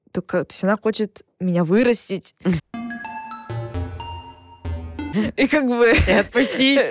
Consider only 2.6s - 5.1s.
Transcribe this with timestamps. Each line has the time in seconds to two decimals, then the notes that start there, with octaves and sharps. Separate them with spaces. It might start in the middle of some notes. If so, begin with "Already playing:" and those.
2.74 A#3
2.90 G#6
3.05 A5
3.31 E6
3.50 A#2
3.74 F2
4.00 A#5
4.65 E2
4.99 D4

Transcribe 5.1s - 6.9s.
И как бы... И отпустить.